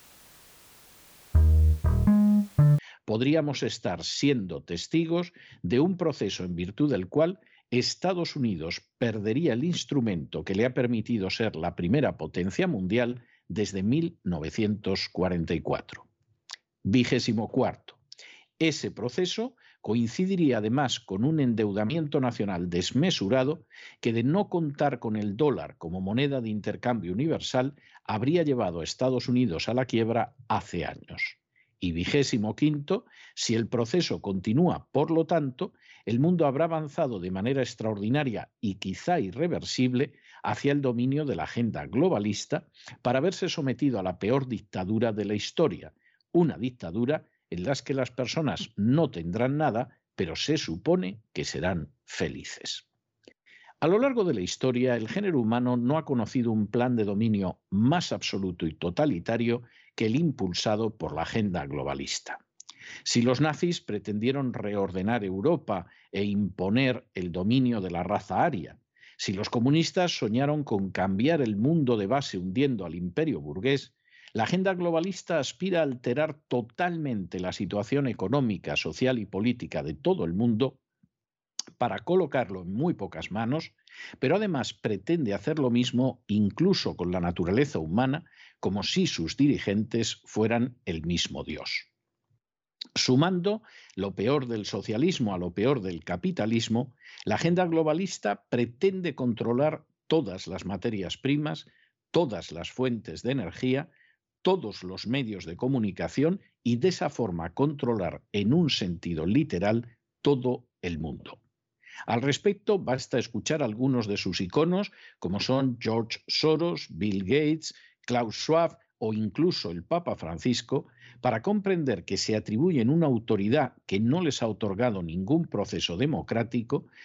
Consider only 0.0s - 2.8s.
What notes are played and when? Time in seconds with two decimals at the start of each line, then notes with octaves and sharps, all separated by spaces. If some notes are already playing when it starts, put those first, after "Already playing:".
1.35 D#2
1.84 D#1
2.07 G#3
2.59 D3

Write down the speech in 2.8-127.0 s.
podríamos estar siendo testigos de un proceso en virtud del cual Estados Unidos perdería el instrumento que le ha permitido ser la primera potencia mundial desde 1944. Vigésimo cuarto. Ese proceso coincidiría además con un endeudamiento nacional desmesurado que de no contar con el dólar como moneda de intercambio universal habría llevado a Estados Unidos a la quiebra hace años. Y vigésimo quinto, si el proceso continúa, por lo tanto, el mundo habrá avanzado de manera extraordinaria y quizá irreversible hacia el dominio de la agenda globalista para verse sometido a la peor dictadura de la historia, una dictadura en la que las personas no tendrán nada pero se supone que serán felices. A lo largo de la historia, el género humano no ha conocido un plan de dominio más absoluto y totalitario que el impulsado por la agenda globalista. Si los nazis pretendieron reordenar Europa e imponer el dominio de la raza aria, si los comunistas soñaron con cambiar el mundo de base hundiendo al imperio burgués, la agenda globalista aspira a alterar totalmente la situación económica, social y política de todo el mundo para colocarlo en muy pocas manos, pero además pretende hacer lo mismo incluso con la naturaleza humana, como si sus dirigentes fueran el mismo Dios. Sumando lo peor del socialismo a lo peor del capitalismo, la agenda globalista pretende controlar todas las materias primas, todas las fuentes de energía, todos los medios de comunicación y de esa forma controlar en un sentido literal todo el mundo. Al respecto, basta escuchar algunos de sus iconos, como son George Soros, Bill Gates, Klaus Schwab o incluso el Papa Francisco, para comprender que se atribuyen una autoridad que no les ha otorgado ningún proceso democrático